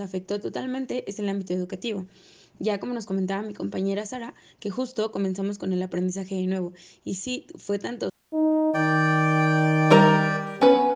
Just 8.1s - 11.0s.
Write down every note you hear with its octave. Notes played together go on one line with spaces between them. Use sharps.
D#4
D#3 D5 G5
G3 A#4 A#5
B3 C#4 B4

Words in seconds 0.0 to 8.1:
afectó totalmente es el ámbito educativo. Ya como nos comentaba mi compañera Sara, que justo comenzamos con el aprendizaje de nuevo. Y sí, fue tanto